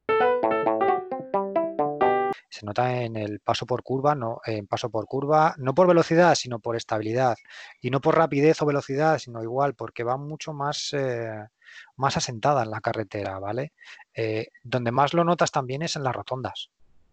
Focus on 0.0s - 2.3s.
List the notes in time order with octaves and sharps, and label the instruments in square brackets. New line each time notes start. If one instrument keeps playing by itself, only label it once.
[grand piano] A4
[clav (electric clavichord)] B3 [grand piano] B4
[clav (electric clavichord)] A2
[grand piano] A4
[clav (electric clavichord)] A2
[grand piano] G4
[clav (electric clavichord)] F#4
C4
G3
E4
D3
[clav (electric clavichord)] B2 [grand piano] G4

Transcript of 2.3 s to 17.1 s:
Se nota en el paso por curva, no, en paso por curva, no por velocidad, sino por estabilidad. Y no por rapidez o velocidad, sino igual, porque va mucho más, eh, más asentada en la carretera, ¿vale? Eh, donde más lo notas también es en las rotondas.